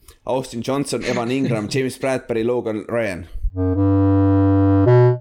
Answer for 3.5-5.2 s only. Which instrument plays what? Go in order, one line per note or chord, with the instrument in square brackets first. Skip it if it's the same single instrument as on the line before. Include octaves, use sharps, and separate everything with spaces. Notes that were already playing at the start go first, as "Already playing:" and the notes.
[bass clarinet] F#2
G2
B2